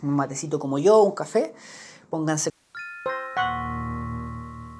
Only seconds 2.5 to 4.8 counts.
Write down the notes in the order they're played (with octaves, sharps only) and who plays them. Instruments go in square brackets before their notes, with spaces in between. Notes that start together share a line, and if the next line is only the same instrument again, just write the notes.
[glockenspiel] F6 A6 D#7
[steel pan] C5 [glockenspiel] E6 A#6
[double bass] D#2 A#2 [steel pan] F#5 [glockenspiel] C6 C#6 B6